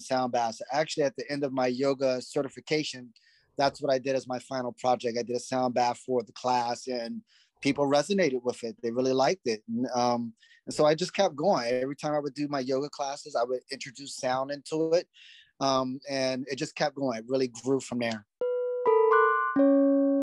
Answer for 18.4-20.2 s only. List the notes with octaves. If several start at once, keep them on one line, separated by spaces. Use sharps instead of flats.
B4
A4 A#4 B5
C6 D6 F#6
C#4 C#5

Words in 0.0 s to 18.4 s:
sound baths. Actually, at the end of my yoga certification, that's what I did as my final project. I did a sound bath for the class, and people resonated with it. They really liked it, and, um, and so I just kept going. Every time I would do my yoga classes, I would introduce sound into it, um, and it just kept going. It really grew from there.